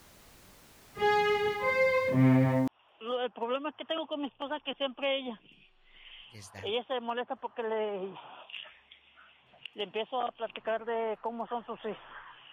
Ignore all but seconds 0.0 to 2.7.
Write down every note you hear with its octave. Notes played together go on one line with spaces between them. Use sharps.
G#4
C5
C3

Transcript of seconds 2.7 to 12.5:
lo- el problema que tengo con mi esposa que siempre ella, ella se molesta porque le, le empiezo a platicar de cómo son sus hij-